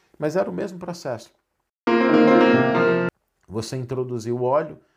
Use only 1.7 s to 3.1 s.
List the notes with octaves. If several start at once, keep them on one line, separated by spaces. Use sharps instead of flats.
A#3 F4
C4
D#3 A#3
C4 F4
A#3
C3
F3 A#4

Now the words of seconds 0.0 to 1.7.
mas era o mesmo processo.